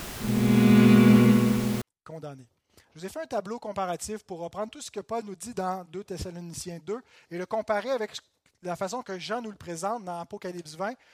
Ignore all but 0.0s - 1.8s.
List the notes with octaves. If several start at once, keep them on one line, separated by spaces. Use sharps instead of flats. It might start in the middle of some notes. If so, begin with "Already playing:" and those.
B2 G#3 A#3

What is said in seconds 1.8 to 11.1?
condamnés. Je vous ai fait un tableau comparatif pour reprendre tout ce que Paul nous dit dans 2 Thessaloniciens 2 et le comparer avec la façon que Jean nous le présente dans Apocalypse 20,